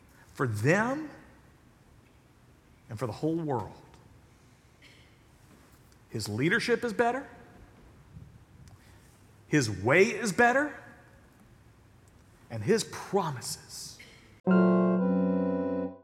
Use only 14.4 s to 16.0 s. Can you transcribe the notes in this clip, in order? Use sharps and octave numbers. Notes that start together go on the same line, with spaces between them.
A#2 F#3 A3 C5 F6
F#2 C4 B4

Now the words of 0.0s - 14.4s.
for them, and for the whole world. His leadership is better, his way is better, and his promises